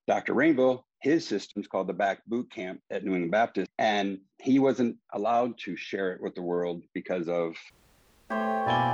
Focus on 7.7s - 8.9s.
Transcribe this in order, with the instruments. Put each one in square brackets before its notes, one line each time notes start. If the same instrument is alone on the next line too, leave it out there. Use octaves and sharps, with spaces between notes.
[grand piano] A3 [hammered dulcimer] G4 C5 [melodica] C#5
[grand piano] B2 G#5 G7 [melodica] A#3 E4 D5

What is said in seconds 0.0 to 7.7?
Dr. Rainville his system is called the back boot camp at New England Baptist. And he wasn't allowed to share it with the world because of